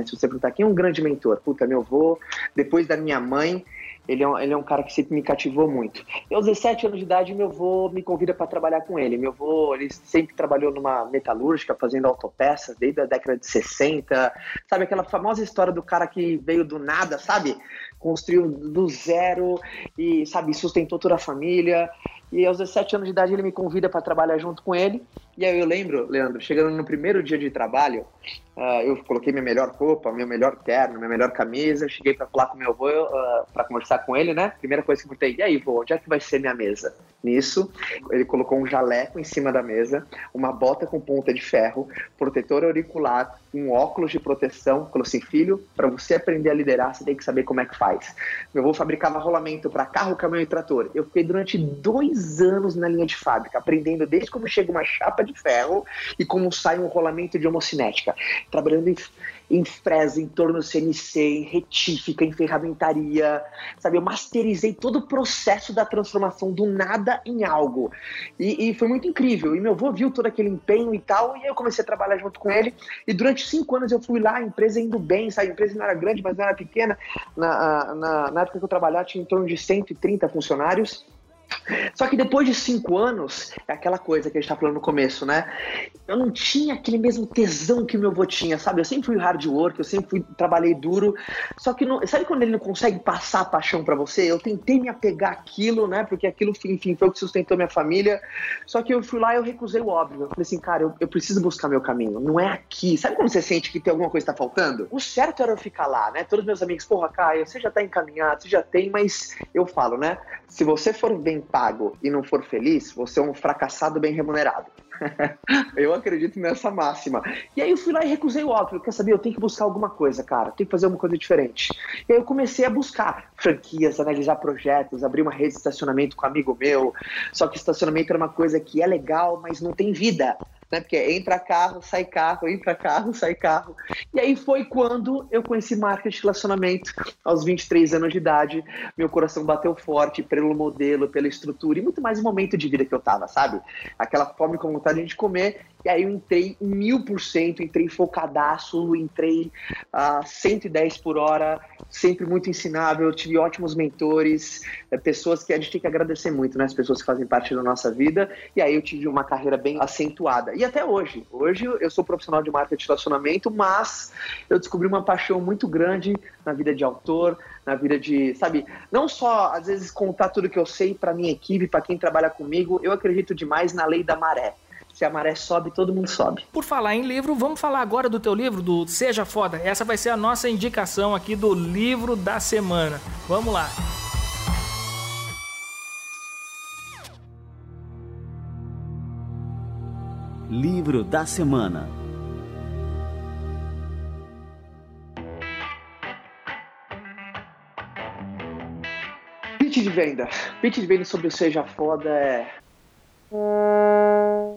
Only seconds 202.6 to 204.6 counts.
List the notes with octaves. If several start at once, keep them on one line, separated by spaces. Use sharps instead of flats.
G#3